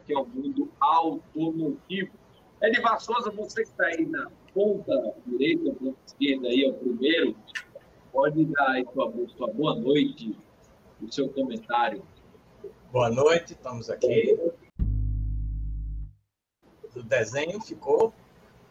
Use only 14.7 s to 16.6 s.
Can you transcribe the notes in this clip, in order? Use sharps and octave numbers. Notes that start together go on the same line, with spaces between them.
G#1 D3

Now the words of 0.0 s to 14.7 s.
Que é o mundo automotivo. Edivar Souza, você que está aí na ponta direita, ponta esquerda aí, é o primeiro Pode dar aí sua, sua boa noite, o seu comentário. Boa noite, estamos aqui.